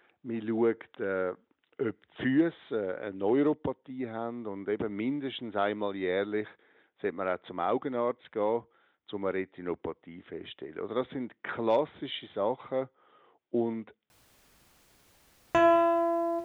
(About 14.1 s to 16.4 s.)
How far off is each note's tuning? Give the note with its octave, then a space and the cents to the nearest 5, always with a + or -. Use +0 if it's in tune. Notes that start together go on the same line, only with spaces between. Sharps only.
E4 +40